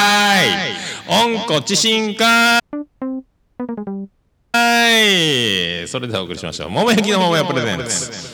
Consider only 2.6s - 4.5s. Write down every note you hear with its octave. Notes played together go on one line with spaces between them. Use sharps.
D4
C4
B3
A#3
G#3
G3